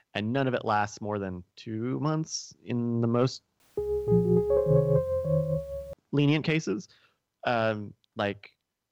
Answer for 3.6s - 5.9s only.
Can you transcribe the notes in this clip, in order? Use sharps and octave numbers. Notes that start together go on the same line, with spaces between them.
C2 G#4
A#2 F3 G#4
F#4
C#2 G#4
C#5
C5
C3 D#3
C#5
F2 C5
D#3 C#5
C#2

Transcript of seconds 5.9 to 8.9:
lenient cases um, like